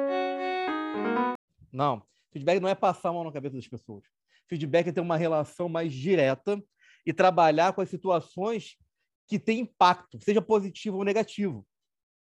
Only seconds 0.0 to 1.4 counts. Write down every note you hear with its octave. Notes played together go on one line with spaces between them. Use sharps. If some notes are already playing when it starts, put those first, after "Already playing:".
Already playing: C#4
F#4
F#4
D#4 G#4
G#3 F#4
A#3
B3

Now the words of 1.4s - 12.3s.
Não, feedback não é passar a mão na cabeça das pessoas. Feedback é ter uma relação mais direta e trabalhar com as situações que têm impacto, seja positivo ou negativo.